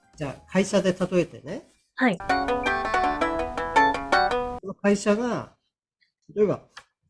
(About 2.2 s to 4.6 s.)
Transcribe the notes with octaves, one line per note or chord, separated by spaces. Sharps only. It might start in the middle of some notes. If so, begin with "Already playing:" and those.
Already playing: G3
C#3 F#4 F#5
B3
A3 G4 G5
A3
F#4 F#5
D3
E3 E4 E5
B3
E3
C#3 A4 A5
C#3
G3 F#4 F#5
B3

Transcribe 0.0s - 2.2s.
じゃあ会社で例えてね、はい。